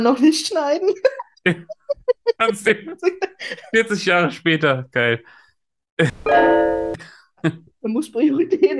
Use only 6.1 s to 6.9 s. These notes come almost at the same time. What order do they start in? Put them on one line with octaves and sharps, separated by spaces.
A4 D5 F5 C5 E4